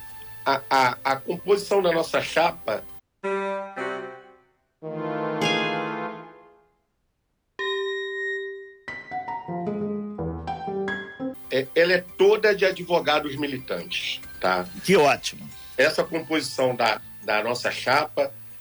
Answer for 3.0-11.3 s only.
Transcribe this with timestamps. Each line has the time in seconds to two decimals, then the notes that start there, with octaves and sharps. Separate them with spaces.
3.23 G3
3.77 C3 G3 C4 F#4
4.84 D#3 E3 A3 F4
5.41 G#4 F5 G#5
7.59 G4 A#6
8.88 B6
9.11 F#5
9.28 A#5
9.48 F3
9.66 G#3
9.81 G#3
10.18 E2
10.47 G5
10.67 G3
10.88 G#6
11.20 C4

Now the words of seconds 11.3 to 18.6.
é, ela é toda de advogados militantes, tá? Que ótimo. Essa composição da, da nossa chapa,